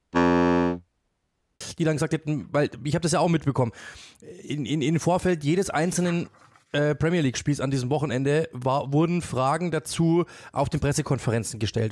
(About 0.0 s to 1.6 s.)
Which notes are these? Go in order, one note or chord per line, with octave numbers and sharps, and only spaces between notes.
F2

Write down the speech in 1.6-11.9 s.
die dann gesagt hätten, weil ich habe das ja auch mitbekommen, in, in, in Vorfeld jedes einzelnen äh, Premier League Spiels an diesem Wochenende war, wurden Fragen dazu auf den Pressekonferenzen gestellt.